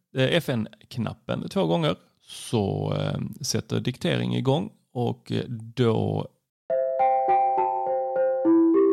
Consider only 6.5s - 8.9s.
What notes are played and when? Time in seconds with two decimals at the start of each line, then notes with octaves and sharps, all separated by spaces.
6.70 C5 E5
6.99 C5 G5
7.28 F#4 G5
7.58 F#4 A5
7.86 C5
8.16 C5
8.45 E4
8.74 G4